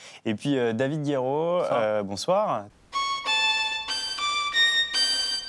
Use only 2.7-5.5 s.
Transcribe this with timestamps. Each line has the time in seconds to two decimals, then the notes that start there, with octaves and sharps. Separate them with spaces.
2.93 C#6
3.26 A5
3.89 G6
4.20 D6
4.54 A#6
4.94 G6